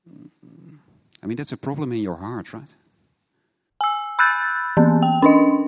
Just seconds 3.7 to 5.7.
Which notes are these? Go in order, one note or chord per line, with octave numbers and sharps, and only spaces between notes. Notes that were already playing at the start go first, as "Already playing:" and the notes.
G#5 E6
B5 E6 F#6 G6 A6
E3 A#3 B3
G5
C#4 D4 D#5